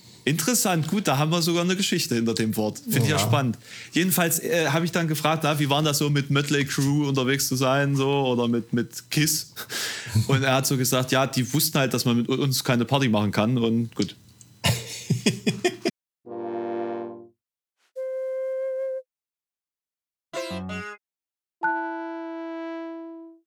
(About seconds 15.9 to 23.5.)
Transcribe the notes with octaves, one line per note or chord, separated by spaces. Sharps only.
G2 A#2 A#3 F4
C5
E4 F4 C5
F#2
G#3
E4 A5 F#6